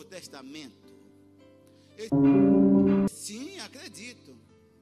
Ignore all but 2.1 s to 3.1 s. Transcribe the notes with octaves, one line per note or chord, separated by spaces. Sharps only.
C#3
G3
G3
G3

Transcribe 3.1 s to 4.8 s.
sim, acredito.